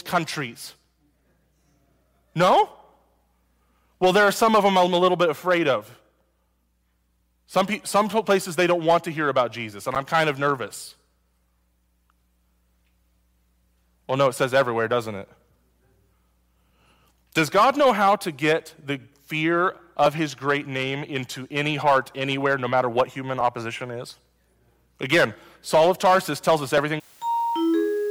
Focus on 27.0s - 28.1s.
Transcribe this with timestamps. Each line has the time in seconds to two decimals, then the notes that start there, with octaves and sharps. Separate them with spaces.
27.22 A#5
27.56 E4
27.74 G#4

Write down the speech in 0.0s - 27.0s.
countries. No? Well, there are some of them I'm a little bit afraid of. Some, pe- some places they don't want to hear about Jesus, and I'm kind of nervous. Well, no, it says everywhere, doesn't it? Does God know how to get the fear of his great name into any heart, anywhere, no matter what human opposition is? Again, Saul of Tarsus tells us everything